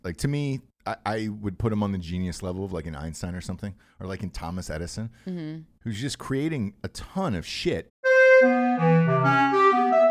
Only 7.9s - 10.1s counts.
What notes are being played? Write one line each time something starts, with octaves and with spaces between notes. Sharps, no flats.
C5
B3
E3
C3
C#4
G4
B3
E5